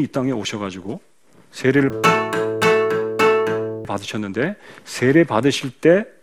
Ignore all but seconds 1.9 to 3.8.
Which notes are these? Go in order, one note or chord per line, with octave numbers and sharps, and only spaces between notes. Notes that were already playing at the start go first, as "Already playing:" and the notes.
Already playing: A2
A3 F#4 A4
A2
A3 F#4 A4
A2
A3 F#4 A4
A2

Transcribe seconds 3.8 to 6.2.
받으셨는데 세례 받으실 때